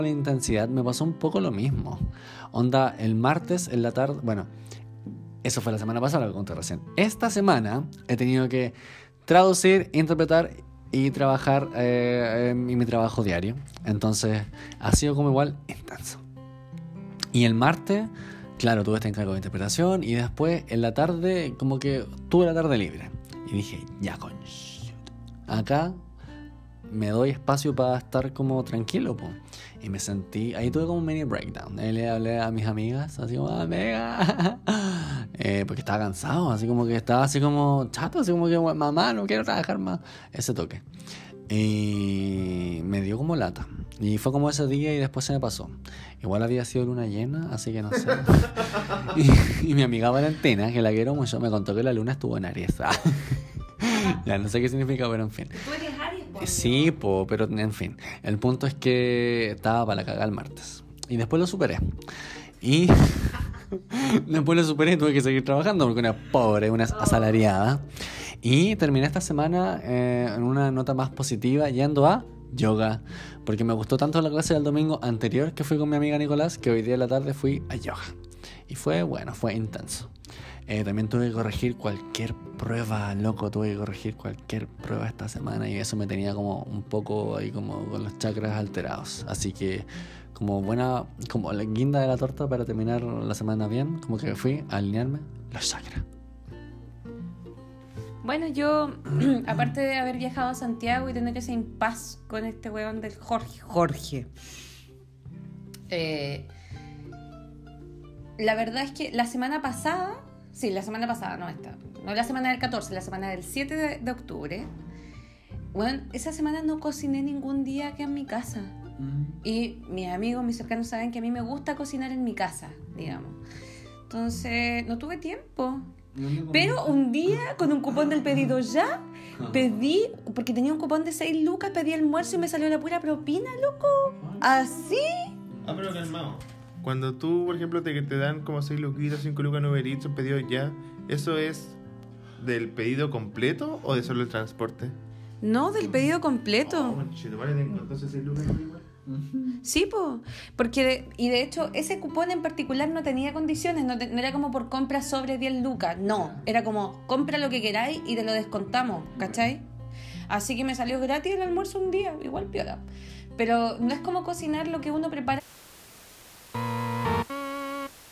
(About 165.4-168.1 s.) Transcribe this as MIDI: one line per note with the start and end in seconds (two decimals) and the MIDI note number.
166.55 167.05 46
166.55 167.05 71
167.05 167.22 40
167.05 167.22 43
167.05 167.22 57
167.05 167.22 58
167.05 167.22 70
167.30 167.86 61